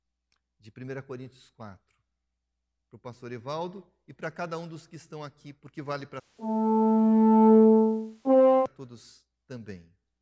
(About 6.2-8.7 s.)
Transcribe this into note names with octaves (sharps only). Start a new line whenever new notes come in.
A3
C4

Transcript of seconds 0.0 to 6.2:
de 1 Coríntios 4 para o pastor Evaldo e para cada um dos que estão aqui, porque vale para